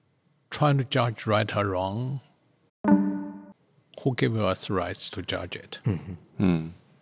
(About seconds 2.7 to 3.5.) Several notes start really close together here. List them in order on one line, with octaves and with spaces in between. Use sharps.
G#3 D4 G3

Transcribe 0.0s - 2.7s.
trying to judge right or wrong,